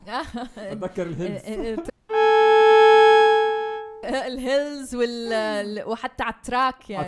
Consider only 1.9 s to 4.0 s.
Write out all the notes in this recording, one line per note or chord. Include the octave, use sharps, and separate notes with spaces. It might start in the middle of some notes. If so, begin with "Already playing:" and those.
A4 G#5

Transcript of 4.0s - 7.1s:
ال hills وال وحتى على ال track يعني.